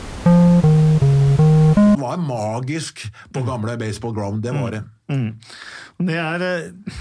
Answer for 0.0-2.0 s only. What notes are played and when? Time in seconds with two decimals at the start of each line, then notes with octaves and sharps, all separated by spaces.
0.26 F3
0.64 D#3
1.02 C#3
1.39 D#3
1.77 G#3